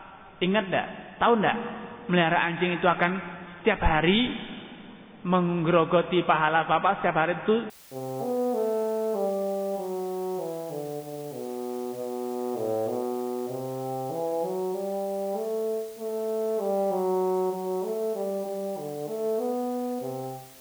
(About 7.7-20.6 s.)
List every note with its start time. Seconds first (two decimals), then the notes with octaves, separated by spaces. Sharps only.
7.92 C3
8.23 B3
8.54 A3
9.15 G3
9.78 F#3
10.39 E3
10.71 D3
11.02 D3
11.33 B2
11.95 B2
12.57 A2
12.88 B2
13.50 C3
14.11 E3
14.44 F#3
14.74 G3
15.36 A3
15.98 A3
16.60 G3
16.92 F#3
17.53 F#3
17.84 A3
18.15 G3
18.46 G3
18.78 D3
19.08 A3
19.39 B3
20.02 C3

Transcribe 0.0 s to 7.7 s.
ingat enggak? Tahu enggak? Melihara anjing itu akan setiap hari menggerogoti pahala Bapak setiap hari itu